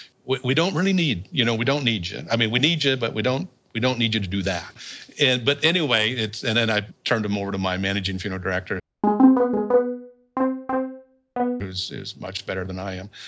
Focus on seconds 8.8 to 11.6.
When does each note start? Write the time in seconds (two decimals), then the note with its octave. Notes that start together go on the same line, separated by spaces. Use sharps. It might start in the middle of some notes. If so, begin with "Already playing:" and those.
9.04 G#3
9.20 C4
9.36 B3
9.53 G#3
9.70 B3
10.37 C4
10.69 C4
11.36 B3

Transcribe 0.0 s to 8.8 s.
we, we don't really need you know we don't need you. I mean, we need you, but we don't we don't need you to do that. And but anyway, it's and then I turned him over to my managing funeral director,